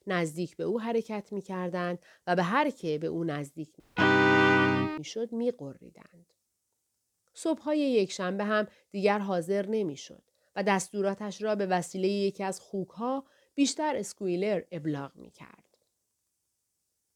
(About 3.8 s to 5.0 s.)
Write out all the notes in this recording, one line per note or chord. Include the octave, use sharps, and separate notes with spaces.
G2 C3 D#4 G4 B4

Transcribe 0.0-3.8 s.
نزدیک به او حرکت می کردند و به هر که به او نزدیک